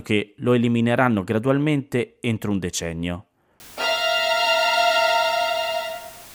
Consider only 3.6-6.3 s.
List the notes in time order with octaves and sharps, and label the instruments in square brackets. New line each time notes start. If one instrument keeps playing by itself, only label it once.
[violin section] E5 F5 A#5 F6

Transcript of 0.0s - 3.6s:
che lo elimineranno gradualmente entro un decennio.